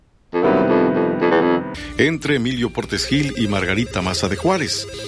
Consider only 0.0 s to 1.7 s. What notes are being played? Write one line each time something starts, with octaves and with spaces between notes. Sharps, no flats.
F2
F#2 C3 D#3 G3 B3 E4
F2
F2
F2
E2
F2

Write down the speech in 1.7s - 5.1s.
entre Emilio Portes Gil y Margarita Maza de Juárez.